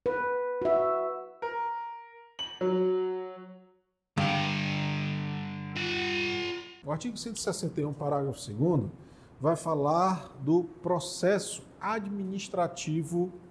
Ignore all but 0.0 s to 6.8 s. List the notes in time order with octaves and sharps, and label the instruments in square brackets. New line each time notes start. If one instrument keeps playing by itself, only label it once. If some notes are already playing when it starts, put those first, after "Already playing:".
[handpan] B4
F#4 E5
[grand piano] A#4
F#7
F#3
[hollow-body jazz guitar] G2 [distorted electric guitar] D3 G5
[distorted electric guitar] F4 F#5